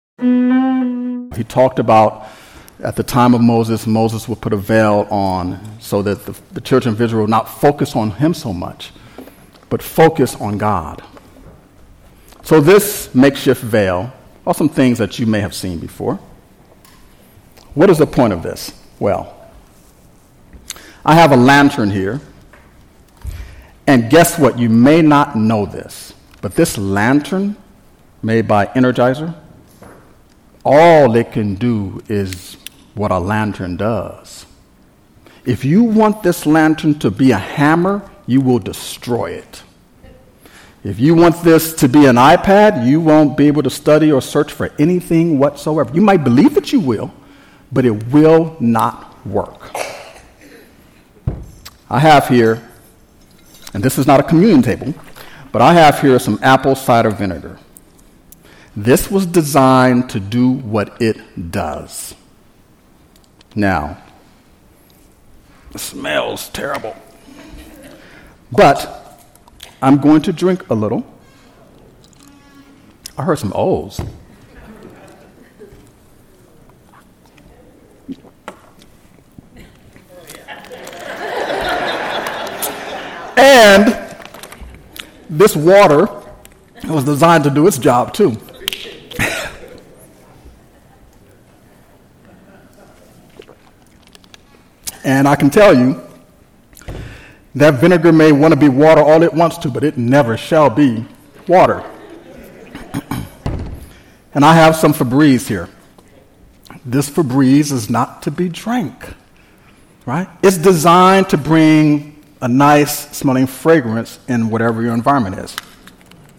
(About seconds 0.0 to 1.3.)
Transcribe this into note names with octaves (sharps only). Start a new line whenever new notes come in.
B3
C4
B3